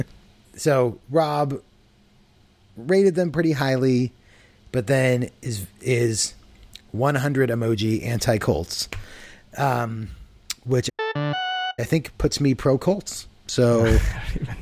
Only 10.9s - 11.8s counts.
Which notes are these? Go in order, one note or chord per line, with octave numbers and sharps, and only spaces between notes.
A4
D3
F#5